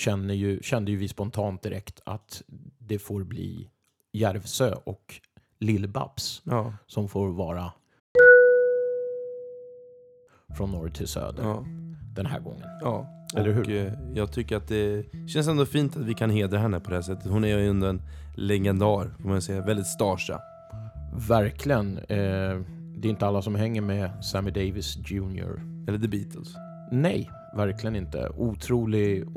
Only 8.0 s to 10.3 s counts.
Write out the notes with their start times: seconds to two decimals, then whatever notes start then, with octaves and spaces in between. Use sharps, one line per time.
8.15 B4 F#6